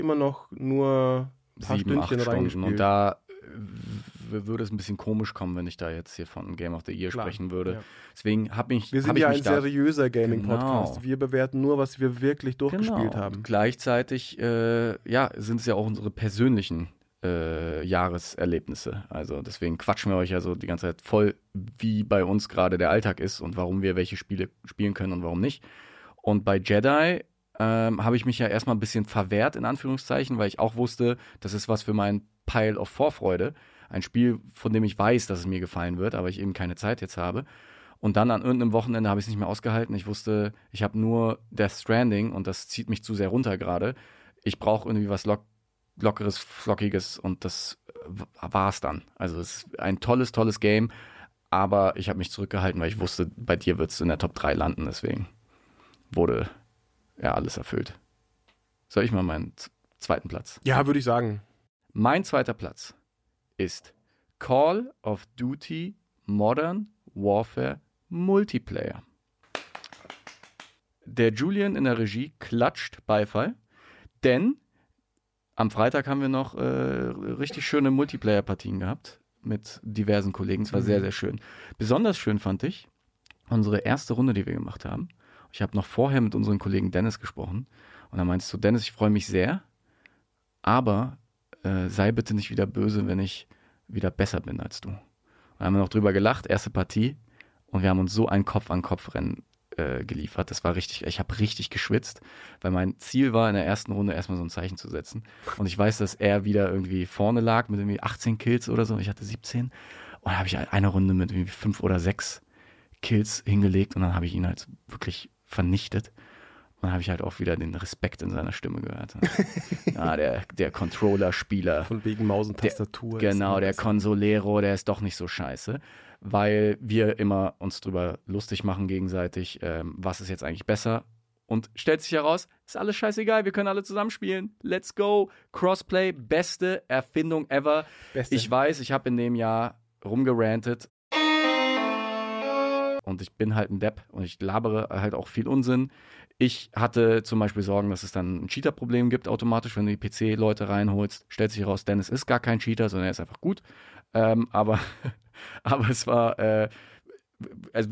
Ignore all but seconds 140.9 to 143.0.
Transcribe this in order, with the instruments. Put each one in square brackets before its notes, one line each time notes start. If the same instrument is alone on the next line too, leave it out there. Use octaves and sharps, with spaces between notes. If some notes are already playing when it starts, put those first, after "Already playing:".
[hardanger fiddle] D#4
C4
A3
C#4